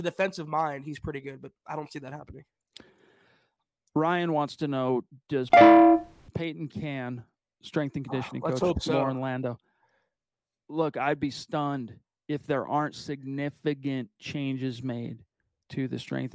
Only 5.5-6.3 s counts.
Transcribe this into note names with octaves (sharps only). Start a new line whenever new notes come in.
E4 D5 F5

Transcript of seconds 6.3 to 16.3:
Payton Can, strength and conditioning uh, coach, so. Loren Landow? Look, I'd be stunned if there aren't significant changes made to the strength